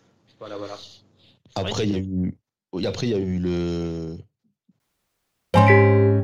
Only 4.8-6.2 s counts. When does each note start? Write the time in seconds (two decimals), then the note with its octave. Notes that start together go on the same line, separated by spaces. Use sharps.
5.54 G#2 C4 C#4 C5 G#5 C6
5.67 G4 B6 D7